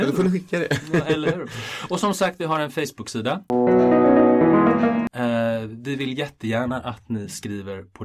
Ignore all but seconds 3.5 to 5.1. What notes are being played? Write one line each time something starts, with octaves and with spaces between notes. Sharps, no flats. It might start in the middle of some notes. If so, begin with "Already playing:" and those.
Already playing: B2
F#3
E4
D#4
C#4
D#4
E3
G#3
A#3
A#3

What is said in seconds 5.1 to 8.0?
Eh, vi vill jättegärna att ni skriver på